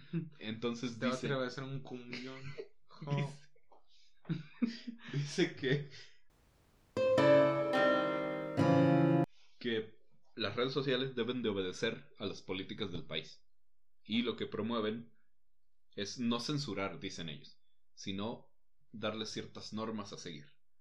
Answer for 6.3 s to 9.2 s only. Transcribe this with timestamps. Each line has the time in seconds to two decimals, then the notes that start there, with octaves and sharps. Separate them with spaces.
6.97 C5
7.18 C#3 E4 A4 D5
7.73 D#3 G3 C4
8.57 C#3 E3 F3